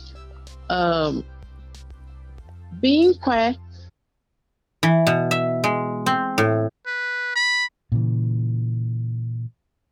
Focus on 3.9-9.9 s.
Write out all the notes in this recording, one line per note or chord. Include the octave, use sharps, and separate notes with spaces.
E3
B2
E5
G#3
C4
A2
B4
B5
A#2 C#3 E3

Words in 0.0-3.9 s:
um being queer